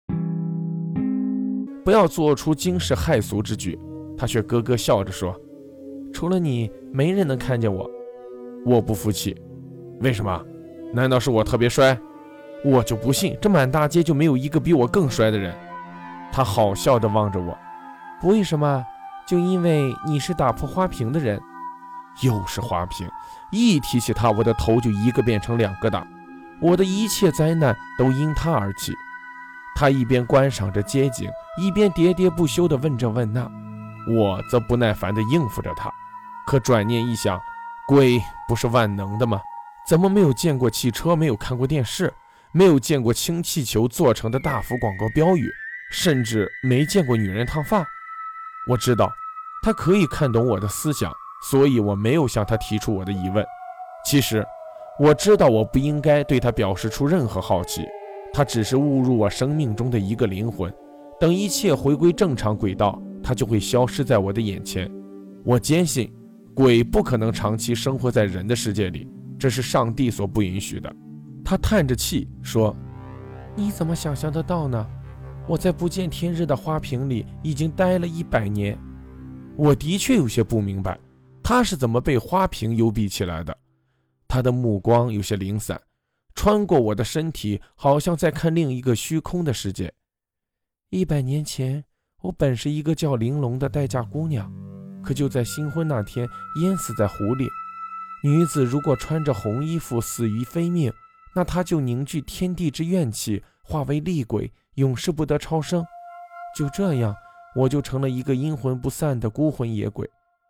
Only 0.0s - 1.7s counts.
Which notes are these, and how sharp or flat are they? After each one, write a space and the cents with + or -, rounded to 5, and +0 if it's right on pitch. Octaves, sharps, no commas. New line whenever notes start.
E3 +0 G3 +0 C#4 +0
G#3 -30 C4 +0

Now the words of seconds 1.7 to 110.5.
不要做出惊世骇俗之举。他却咯咯笑着说：“除了你，没人能看见我。”我不服气，为什么？难道是我特别帅？我就不信这满大街就没有一个比我更帅的人。他好笑地望着我，不为什么，就因为你是打破花瓶的人。又是花瓶，一提起他，我的头就一个变成两个大。我的一切灾难都因他而起。他一边观赏着街景，一边喋喋不休地问这问那，我则不耐烦地应付着他。可转念一想，鬼不是万能的吗？怎么没有见过汽车，没有看过电视，没有见过氢气球做成的大幅广告标语，甚至没见过女人烫发？我知道，他可以看懂我的思想。所以我没有向他提出我的疑问。其实我知道我不应该对他表示出任何好奇。他只是误入我生命中的一个灵魂。等一切回归正常轨道，他就会消失在我的眼前。我坚信，鬼不可能长期生活在人的世界里，这是上帝所不允许的。他叹着气说：“你怎么想象得到呢？我在不见天日的花瓶里已经待了一百年。我的确有些不明白，他是怎么被花瓶幽闭起来的。他的目光有些零散，穿过我的身体，好像在看另一个虚空的世界。一百年前，我本是一个叫玲珑的待嫁姑娘，可就在新婚那天淹死在湖里。女子如果穿着红衣服死于非命。”那她就凝聚天地之怨气，化为厉鬼，永世不得超生。就这样，我就成了一个阴魂不散的孤魂野鬼。